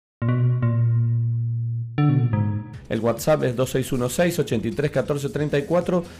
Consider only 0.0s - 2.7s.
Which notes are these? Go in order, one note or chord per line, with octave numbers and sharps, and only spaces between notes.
A#2
B2
A#2
D3
B2
A#2
G#2